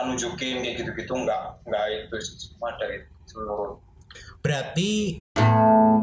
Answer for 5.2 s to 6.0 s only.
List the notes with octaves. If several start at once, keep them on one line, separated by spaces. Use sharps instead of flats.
E2 A2